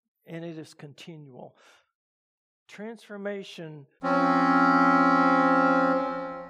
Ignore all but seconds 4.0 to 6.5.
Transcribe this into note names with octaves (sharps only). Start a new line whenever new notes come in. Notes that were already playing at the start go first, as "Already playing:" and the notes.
F3 C4 C#4